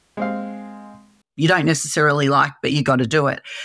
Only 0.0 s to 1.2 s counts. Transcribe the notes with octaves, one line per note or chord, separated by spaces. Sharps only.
G#3 C4 F5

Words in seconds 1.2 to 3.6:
You don't necessarily like, but you got to do it.